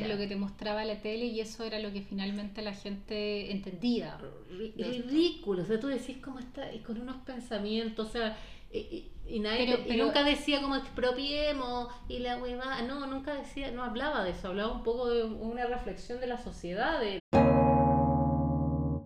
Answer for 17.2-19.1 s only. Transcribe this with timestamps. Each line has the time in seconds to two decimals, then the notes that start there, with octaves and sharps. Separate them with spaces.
17.33 D#2 C#3 C4 G#5